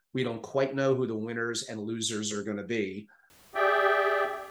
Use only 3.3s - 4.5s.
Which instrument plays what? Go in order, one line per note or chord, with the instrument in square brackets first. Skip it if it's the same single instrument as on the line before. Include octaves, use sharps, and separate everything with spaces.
[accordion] G4 G#4 D5 E5 G5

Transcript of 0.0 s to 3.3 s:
We don't quite know who the winners and losers are going to be.